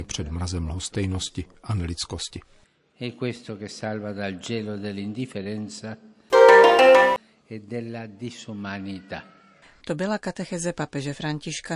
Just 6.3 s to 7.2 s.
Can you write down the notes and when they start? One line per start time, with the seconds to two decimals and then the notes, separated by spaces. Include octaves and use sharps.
6.32 G4 A#4 C5
6.49 G3
6.64 F4
6.79 C4
6.95 G3